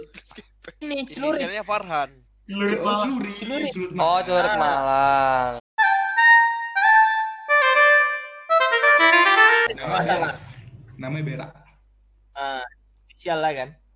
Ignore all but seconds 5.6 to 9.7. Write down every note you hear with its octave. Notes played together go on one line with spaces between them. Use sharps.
A5
G5
A#5
G5
A5
D5
C5
D5
E5
C5
A#4
D5
E4
F4
G4
A4
A#4